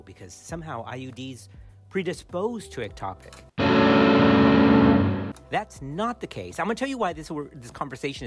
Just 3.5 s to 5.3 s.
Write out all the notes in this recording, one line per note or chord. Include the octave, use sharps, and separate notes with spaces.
G2 A3 C#4 D4 F#4